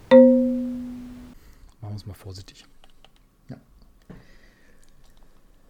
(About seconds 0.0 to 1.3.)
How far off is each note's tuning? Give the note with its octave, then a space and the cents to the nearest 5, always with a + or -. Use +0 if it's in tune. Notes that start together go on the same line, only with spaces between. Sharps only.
B3 +0 C5 +0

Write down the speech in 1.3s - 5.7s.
Machen wir es mal vorsichtig.